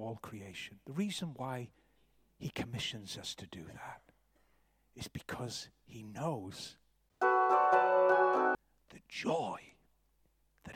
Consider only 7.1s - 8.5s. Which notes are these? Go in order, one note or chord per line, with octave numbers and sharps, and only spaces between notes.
F#4 A4 B4
F#4 A4 C5 D5
F#3 B4 F#5 A5
F#4 G#5
C4 D#4 A4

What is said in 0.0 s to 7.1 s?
all creation. The reason why he commissions us to do that is because he knows